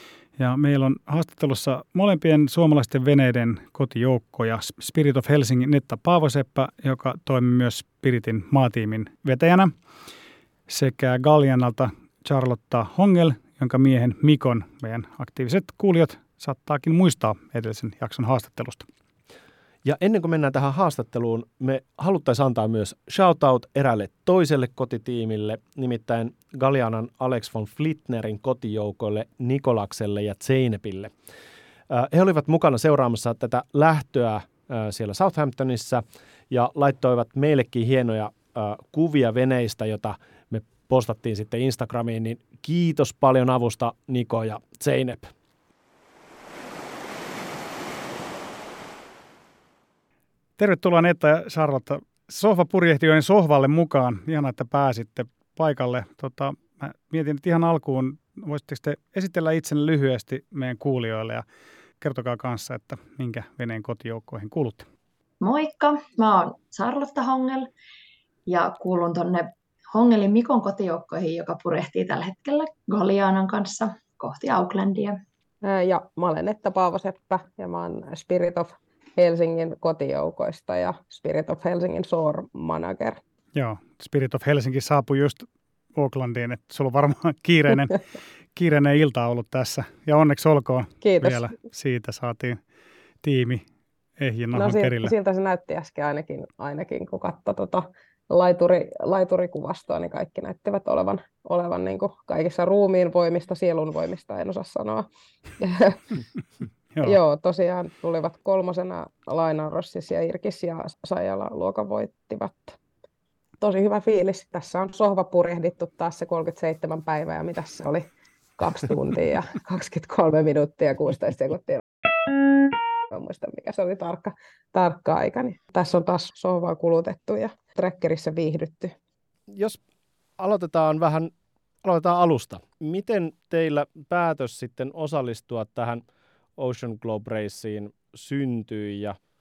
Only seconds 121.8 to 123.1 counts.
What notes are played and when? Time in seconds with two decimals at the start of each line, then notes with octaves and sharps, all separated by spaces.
122.05 E5
122.27 C#4
122.73 A#4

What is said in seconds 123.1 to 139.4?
Mä muistan, mikä se oli tarkka, tarkka aika. Niin tässä on taas sohvaa kulutettu ja trekkerissä viihdytty. Jos aloitetaan vähän, aloitetaan alusta. Miten teillä päätös sitten osallistua tähän Ocean Globe Raceen syntyi ja